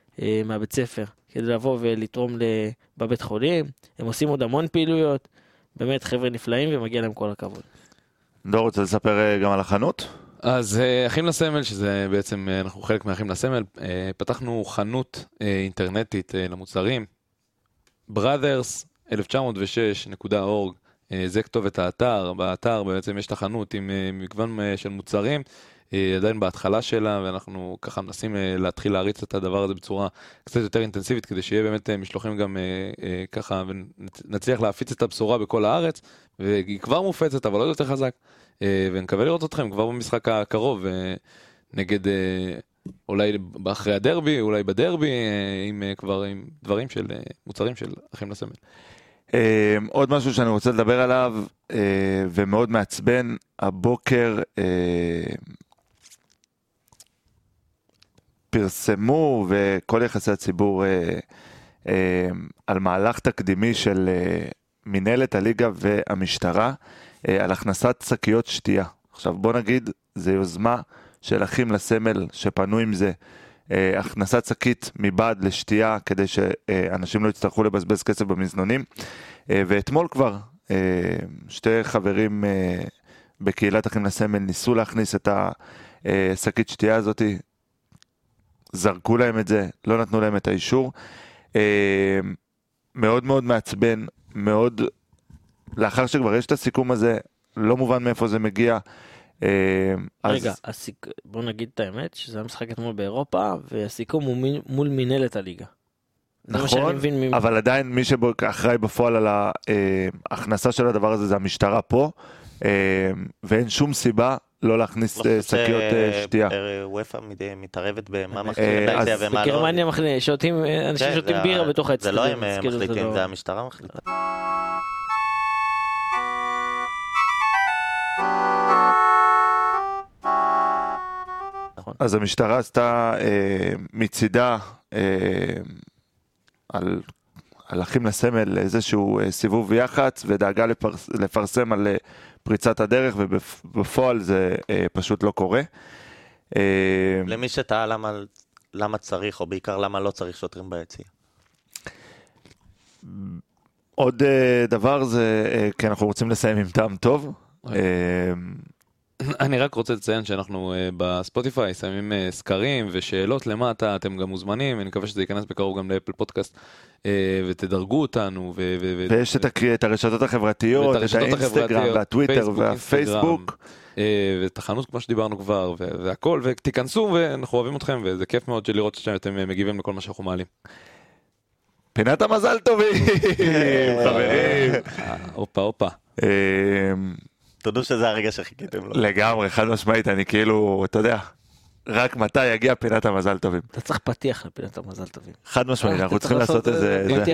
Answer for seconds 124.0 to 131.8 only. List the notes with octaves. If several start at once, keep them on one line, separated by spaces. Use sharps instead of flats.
F#3 C#4 E4 C#6 E6
A5 C#6
B3 F#4 B5 D6
C#6 E6
B5 D6
A5 C#6
G5 B5
F#5 A5
F#3 B3 D4 G4 B4
F#4 A4
G4
G3 C#4 E4 F#4
F#4
G4
G4